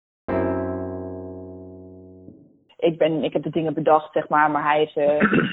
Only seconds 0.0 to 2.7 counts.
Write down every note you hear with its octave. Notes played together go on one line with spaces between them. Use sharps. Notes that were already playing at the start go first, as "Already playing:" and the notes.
F#2 C4 E4